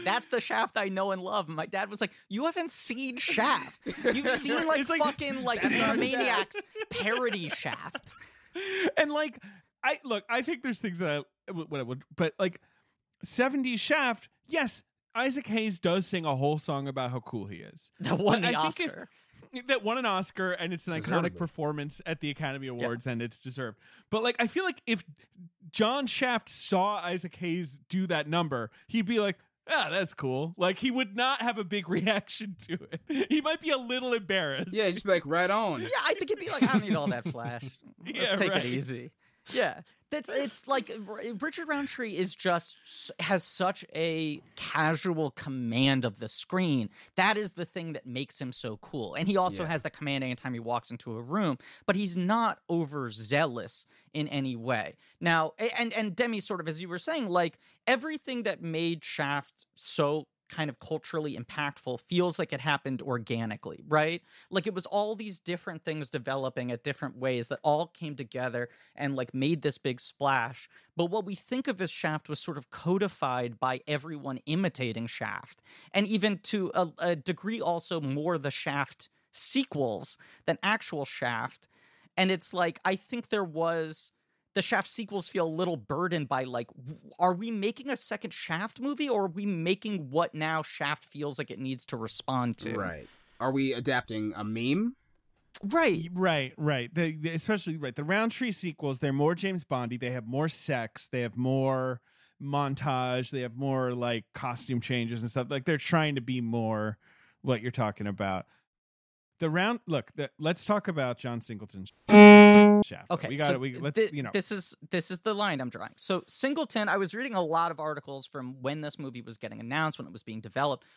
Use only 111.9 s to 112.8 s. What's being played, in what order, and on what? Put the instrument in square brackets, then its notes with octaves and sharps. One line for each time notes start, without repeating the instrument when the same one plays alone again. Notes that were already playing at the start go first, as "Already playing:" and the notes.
[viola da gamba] G#3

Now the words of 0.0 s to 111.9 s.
that's the Shaft I know and love. And my dad was like, you haven't seen Shaft. You've seen like, like, fucking like that's Maniacs parody Shaft. and like I look, I think there's things that I, what I would, but like 70s Shaft, yes, Isaac Hayes does sing a whole song about how cool he is. That won But the I think if- Oscar. that won an Oscar and it's an iconic performance at the Academy Awards and it's deserved. But like I feel like if John Shaft saw Isaac Hayes do that number, he'd be like, "Ah, that's cool." Like he would not have a big reaction to it. He might be a little embarrassed. Yeah, just be like right on. Yeah, I think it'd be like, I don't need all that flash. Let's Yeah, take right. it easy. Yeah. That's it's like Richard Roundtree is just has such a casual command of the screen. That is the thing that makes him so cool. And he also Yeah. has that command anytime he walks into a room, but he's not overzealous in any way. Now, and and Demi sort of as you were saying, like everything that made Shaft so kind of culturally impactful feels like it happened organically, right? Like it was all these different things developing at different ways that all came together and like made this big splash. But what we think of as Shaft was sort of codified by everyone imitating Shaft. And even to a, a degree also more the Shaft sequels than actual Shaft. And it's like I think there was the Shaft sequels feel a little burdened by like, are we making a second Shaft movie or are we making what now Shaft feels like it needs to respond to? Right. Are we adapting a meme? Right. Right, right. The, the- especially right. The Roundtree sequels, they're more James Bondy. They have more sex. They have more montage. They have more like costume changes and stuff. Like they're trying to be more what you're talking about. The round look. The, let's talk about John Singleton's